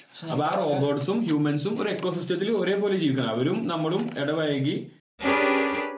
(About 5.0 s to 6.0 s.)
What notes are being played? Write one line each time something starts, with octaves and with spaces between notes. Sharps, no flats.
C#4 D4 G4 G#4 A#4 B4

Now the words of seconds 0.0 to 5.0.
അപ്പൊ ആ റോബോട്ട്സും ഹ്യൂമൻസും ഒരു എക്കോസിസ്റ്റത്തിൽ ഒരേപോലെ ജീവിക്കണം. അവരും നമ്മളും ഇടവഴകി